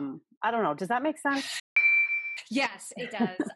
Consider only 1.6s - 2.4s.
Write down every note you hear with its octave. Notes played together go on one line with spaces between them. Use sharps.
D7